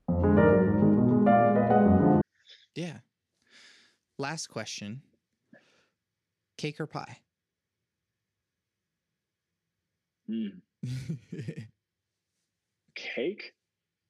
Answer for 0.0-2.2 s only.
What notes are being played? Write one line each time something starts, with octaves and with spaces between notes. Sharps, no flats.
F2
D3 G#3
G#2 A#4 D5
F#3
G#2
D#3 G#3
B2
G#3
A#2 D5 F5
G#3
A#2 B4 D#5
G#3 D#5 F#5
F#2
D3 F3 G#3